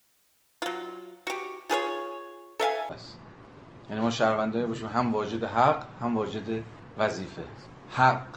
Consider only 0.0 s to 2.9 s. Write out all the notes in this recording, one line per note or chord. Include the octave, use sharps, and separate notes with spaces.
F#3 F4
F#4 G4
F4 G#4 B4 C#5
A4 E5 F5 G#5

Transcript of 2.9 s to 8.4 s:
است. یعنی ما شهروندایی باشیم هم واجد حق هم واجد وظیفه. حق